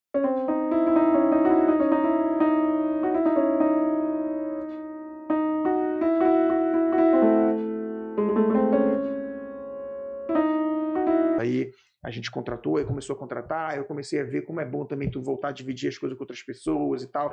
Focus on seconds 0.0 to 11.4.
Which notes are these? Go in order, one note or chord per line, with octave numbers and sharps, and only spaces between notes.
C#4
C4
D#4
E4
E4
D#4
C#4
D#4
F#4
E4
D#4
C#4
D#4
E4
D#4
F#4
E4
D#4
C#4
D#4
D#4
F#4
E4
F#4
E4
F#4
E4
F#4
E4
C4
A3
G#3
G#3
A3
A3
C4
C#4
E4
D#4
F#4
E4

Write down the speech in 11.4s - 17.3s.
Aí a gente contratou, aí começou a contratar, eu comecei a ver como é bom também tu voltar a dividir as coisas com outras pessoas e tal.